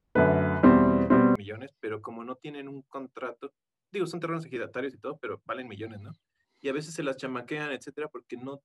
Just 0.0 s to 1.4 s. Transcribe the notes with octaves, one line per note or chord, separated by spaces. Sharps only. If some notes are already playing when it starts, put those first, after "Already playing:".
F#2 D3 A3 B4
E2 B2 G3 C4
B2 G3 C4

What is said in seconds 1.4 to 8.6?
millones, pero como no tienen un contrato, digo, son terrenos ejidatarios y todo, pero valen millones, ¿no? Y a veces se las chamaquean, etcétera, porque no